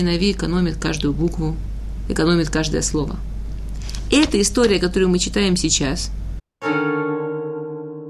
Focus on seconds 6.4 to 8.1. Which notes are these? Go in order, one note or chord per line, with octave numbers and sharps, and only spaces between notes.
D3 D#3 C#4 A4 A#4 C#5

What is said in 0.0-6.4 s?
и Нави экономят каждую букву, экономят каждое слово. Эта история, которую мы читаем сейчас,